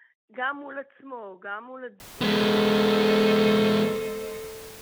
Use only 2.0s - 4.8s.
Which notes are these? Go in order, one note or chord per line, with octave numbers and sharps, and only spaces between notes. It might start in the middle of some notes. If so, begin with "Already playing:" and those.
G#3 B3 A4 C5 D#5